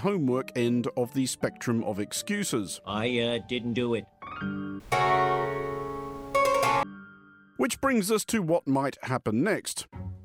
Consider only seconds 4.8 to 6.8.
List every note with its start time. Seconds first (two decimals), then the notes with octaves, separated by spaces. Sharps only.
4.92 C#3 A3 C#4 F#4 A#4
6.35 C#5
6.45 C5
6.54 A#4
6.63 C#3 F#3 A#3 C#4 F4 A4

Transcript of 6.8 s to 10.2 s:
Which brings us to what might happen next.